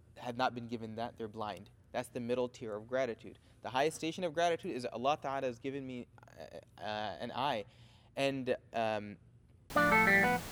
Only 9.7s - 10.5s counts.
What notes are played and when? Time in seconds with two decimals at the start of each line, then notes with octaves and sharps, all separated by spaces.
9.75 A2 F3 D4 D5
9.91 A3 A4
10.07 G3 G4
10.23 B3 B4